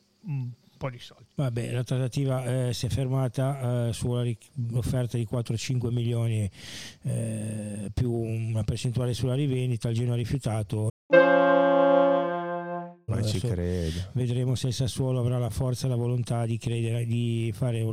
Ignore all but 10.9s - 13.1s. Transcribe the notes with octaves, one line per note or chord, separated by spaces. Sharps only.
F3 C#4 C5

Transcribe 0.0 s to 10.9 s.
un po' di soldi. Vabbè, la trattativa eh, si è fermata eh, sull'offerta di 4-5 milioni eh, più una percentuale sulla rivendita, il Genoa ha rifiutato.